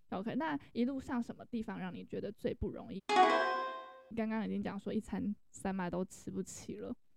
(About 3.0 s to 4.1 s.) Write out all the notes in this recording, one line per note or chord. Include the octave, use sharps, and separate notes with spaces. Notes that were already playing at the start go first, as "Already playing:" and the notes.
G#4
F#4
E4
C5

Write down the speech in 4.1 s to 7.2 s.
刚刚已经讲说一餐三麦都吃不起了。